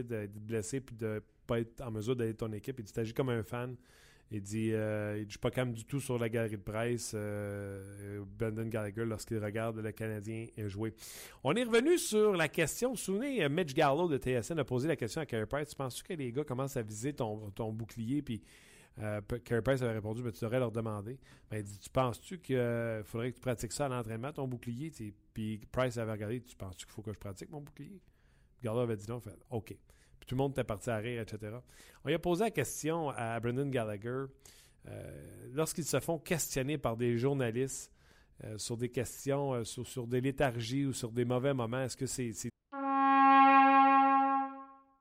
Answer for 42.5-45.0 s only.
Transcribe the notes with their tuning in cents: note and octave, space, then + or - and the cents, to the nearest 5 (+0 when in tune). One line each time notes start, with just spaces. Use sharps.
C#4 -35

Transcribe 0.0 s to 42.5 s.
d'être blessé puis de pas être en mesure d'aider ton équipe. Il dit, t'agis comme un fan. Il dit, euh, il dit, je suis pas calme du tout sur la galerie de presse. Euh, Brendan Gallagher, lorsqu'il regarde le Canadien jouer. On est revenu sur la question. Vous vous souvenez, Mitch Gallo de TSN a posé la question à Carey Price. Tu penses que les gars commencent à viser ton, ton bouclier puis euh, Price avait répondu ben, Tu devrais leur demander. Ben, il dit Tu penses-tu qu'il euh, faudrait que tu pratiques ça à l'entraînement, ton bouclier? Puis Price avait regardé Tu penses-tu qu'il faut que je pratique mon bouclier? Gardner avait dit non. Fait OK. Puis tout le monde était parti à rire, etc. On lui a posé la question à Brendan Gallagher euh, lorsqu'ils se font questionner par des journalistes euh, sur des questions, sur, des léthargies ou sur des mauvais moments. Est-ce que c'est